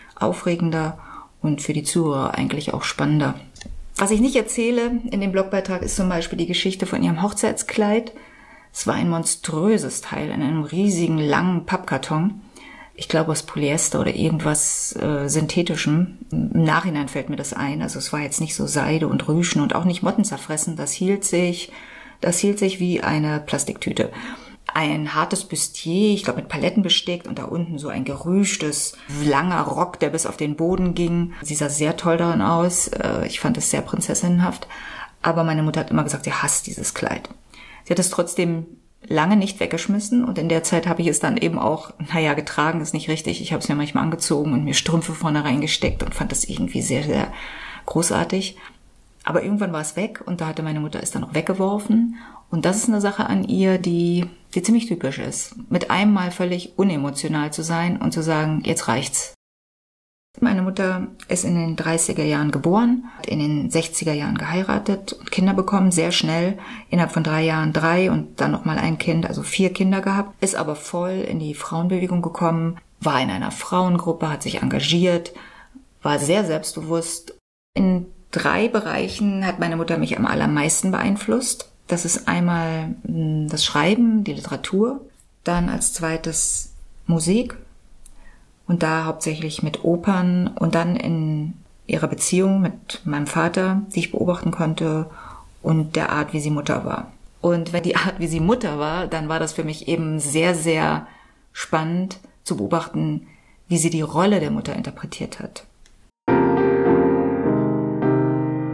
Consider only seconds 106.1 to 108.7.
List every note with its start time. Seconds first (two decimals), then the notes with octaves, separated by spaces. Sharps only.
106.28 F2 C#3 F3 A#3 G4 A#4
106.57 G4
106.85 F2 C#3 F3 A#3 G4
107.44 C3 D#3 G#3
108.02 C3 D#3 G4